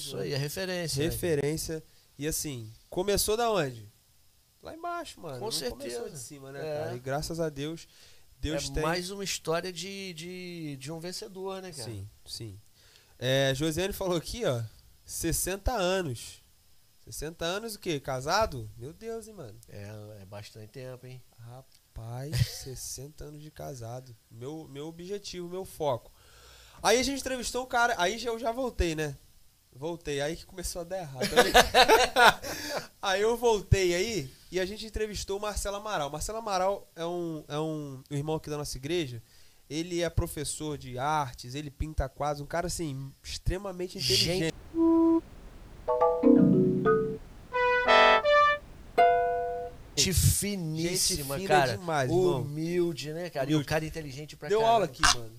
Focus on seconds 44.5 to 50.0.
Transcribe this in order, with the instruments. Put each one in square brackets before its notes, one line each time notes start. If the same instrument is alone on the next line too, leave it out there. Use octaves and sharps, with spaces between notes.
[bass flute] E4
[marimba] B4 D#5 A5 C#6
B4 E5 G#5 A5 D6
B3 C#4 D#4 A#4 C5
C#3 E3 F#3 G3
F#4
A4 F5 D#6 F#6
[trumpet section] B4
G3 B3 A4 D#5 E5
D5
[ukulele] B4 F5